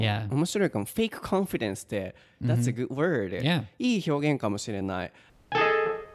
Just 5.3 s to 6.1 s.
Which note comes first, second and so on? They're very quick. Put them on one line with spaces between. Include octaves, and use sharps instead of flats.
G#5 A4 G#4 D#5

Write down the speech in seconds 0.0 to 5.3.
Yeah. 面白いかも。fake confidence って、that's a good word. Yeah. いい表現かもしれない。